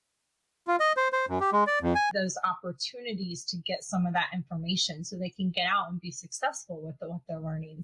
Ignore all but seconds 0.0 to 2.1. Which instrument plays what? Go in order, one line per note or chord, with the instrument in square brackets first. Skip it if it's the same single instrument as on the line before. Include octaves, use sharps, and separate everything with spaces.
[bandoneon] F4
D#5
C5
C5
F#2
G4
G#3
D5
F2
G#5